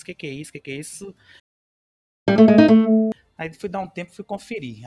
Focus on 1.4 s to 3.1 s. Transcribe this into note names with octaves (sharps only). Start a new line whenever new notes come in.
G3
A3
G#3
D#4
A3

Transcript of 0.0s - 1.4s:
que que é isso, que que é isso?